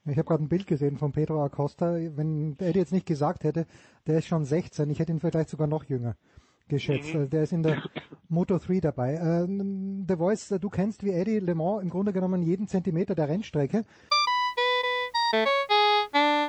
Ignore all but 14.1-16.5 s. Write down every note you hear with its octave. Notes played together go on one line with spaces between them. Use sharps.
D6
B5
B4
B4
A#5
A3
C#5
G#4
D4